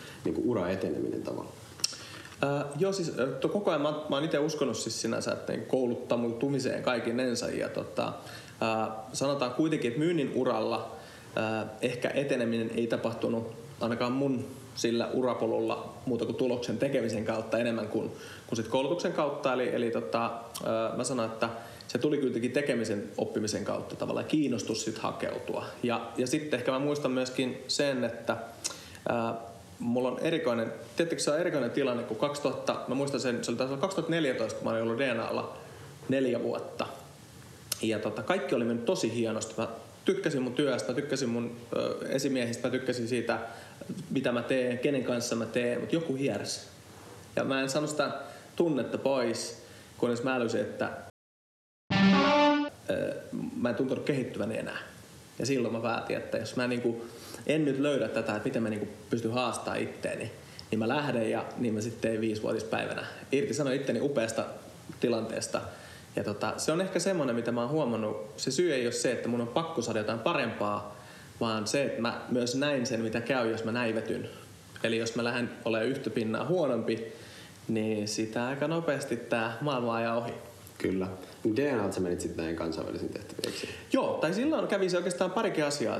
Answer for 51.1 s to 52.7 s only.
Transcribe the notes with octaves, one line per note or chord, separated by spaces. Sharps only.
G3
G3
C#4
D4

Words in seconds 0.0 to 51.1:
niin kuin ura eteneminen tavallaan? Uh, joo, siis to, koko ajan mä, mä oon itse uskonut siis sinänsä, että kouluttamutumiseen kaikinensa. Ja tota, sanotaan kuitenkin, että myynnin uralla ehkä eteneminen ei tapahtunut ainakaan mun sillä urapolulla muuta kuin tuloksen tekemisen kautta enemmän kuin, kuin sit koulutuksen kautta. Eli, eli tota, mä sanoin, että se tuli kuitenkin tekemisen oppimisen kautta tavallaan kiinnostus sitten hakeutua. Ja, ja sitten ehkä mä muistan myöskin sen, että ää, mulla on erikoinen, tietysti se on erikoinen tilanne, kun 2000, mä muistan sen, se oli taas 2014, kun mä olin ollut DNAlla neljä vuotta. Ja tota, kaikki oli mennyt tosi hienosti. Mä tykkäsin mun työstä, tykkäsin mun ö, esimiehistä, tykkäsin siitä, mitä mä teen, kenen kanssa mä teen, mutta joku hiersi. Ja mä en saanut sitä tunnetta pois, kunnes mä älysin, että